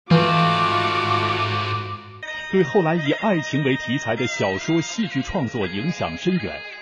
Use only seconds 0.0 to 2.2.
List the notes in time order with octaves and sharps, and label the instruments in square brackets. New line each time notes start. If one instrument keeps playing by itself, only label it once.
[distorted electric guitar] G#2 C4 [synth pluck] E3 [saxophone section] A3 F4 [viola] F#4 D6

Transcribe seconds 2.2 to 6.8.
对后来以爱情为题材的小说、戏剧创作影响深远。